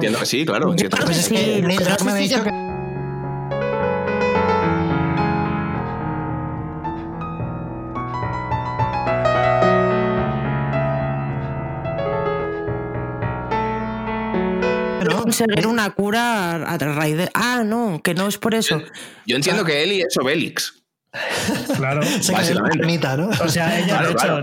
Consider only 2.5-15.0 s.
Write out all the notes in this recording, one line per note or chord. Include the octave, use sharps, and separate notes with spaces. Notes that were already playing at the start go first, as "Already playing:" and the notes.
Already playing: F#3 G#5
C#2
C#3
C#3
G#3 C#5
B4
A4
F#2 B4
G#3 B4
B4
F#2 A4
A4
E2
C#3
G#3 G#5
G#3
E1
D#3
E1
E1
A2 A5
E3
D#6
B1
E3
B2 C#6
B5
B1
B5
B1 A5
B5
B1 A5
G#5
B2 E5
D#5
B2 F#5
E5
F#3 D#5
A3
C#2
C#3
C#3 E5
C#2
E1
E2
E1 E5
C#5
G#4
E1 A4
G#4
E3 G#4
B1
B1
B1
A3 A4
A3
A3
F#3
A3 B4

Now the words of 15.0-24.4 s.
puede no. conseguir una cura a raíz de... Ah, no, que no es por eso. Yo entiendo que Eli es Obelix. Claro. Se la ¿no? O sea, ella, Claro, de hecho, claro.